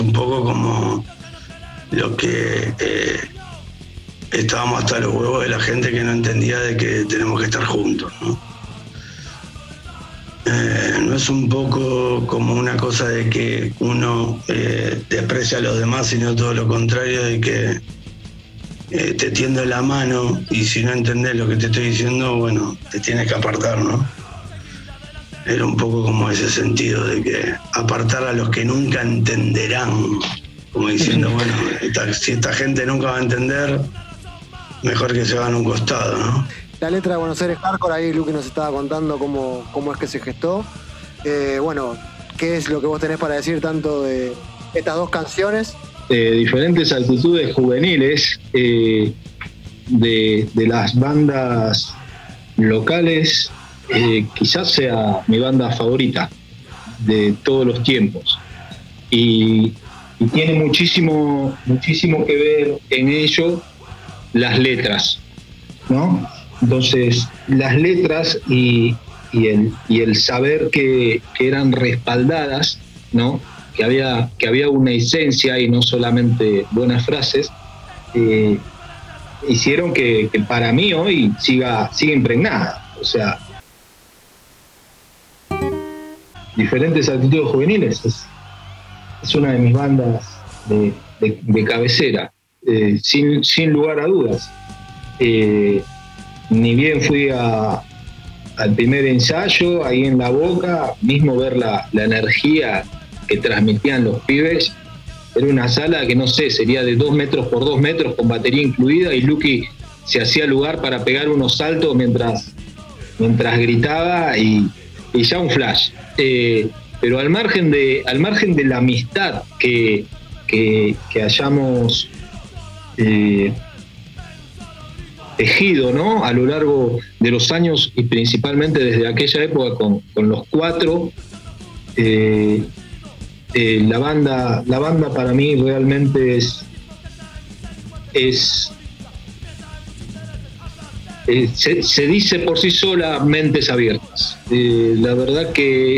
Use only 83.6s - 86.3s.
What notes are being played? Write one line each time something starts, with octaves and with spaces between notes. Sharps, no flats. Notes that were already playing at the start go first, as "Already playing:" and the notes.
G4
C#4
D#4